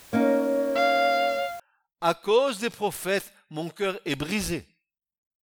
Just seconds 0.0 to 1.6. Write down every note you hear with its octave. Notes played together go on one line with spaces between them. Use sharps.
A#3 C#4 D#4 C#5
F5